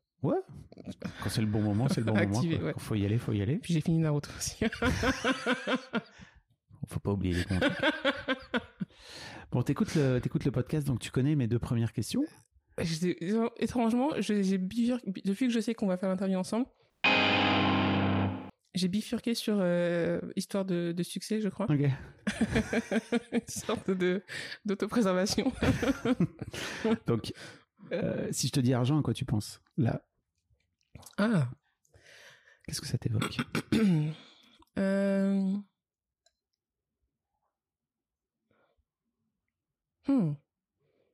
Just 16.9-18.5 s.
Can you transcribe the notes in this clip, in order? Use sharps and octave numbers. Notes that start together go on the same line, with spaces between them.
G2 C4 D#4 G#4 C5 D#5